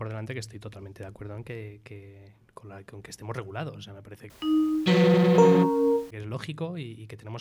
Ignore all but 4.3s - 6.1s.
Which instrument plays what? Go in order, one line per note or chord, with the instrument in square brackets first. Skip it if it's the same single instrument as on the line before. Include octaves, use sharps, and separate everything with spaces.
[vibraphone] D#4
[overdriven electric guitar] F3 F#3 [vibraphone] B4
[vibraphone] C#4 [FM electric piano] A#4